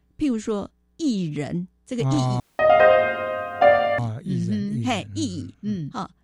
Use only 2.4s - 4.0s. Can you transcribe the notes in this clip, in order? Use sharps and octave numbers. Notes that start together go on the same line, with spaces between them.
D#5
F5
C5 D#5
D5 F5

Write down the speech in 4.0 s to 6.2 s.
义，嗯，嘿，意义，嗯，好。